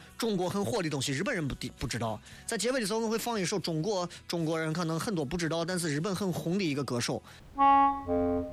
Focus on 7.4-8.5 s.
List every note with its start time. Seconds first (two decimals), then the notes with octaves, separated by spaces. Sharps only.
7.58 C#4
8.04 F2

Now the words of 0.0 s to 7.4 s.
中国很火的东西日本人不的不知道。在结尾的时候我会放一首中国中国人可能很多不知道，但是日本很红的一个歌手，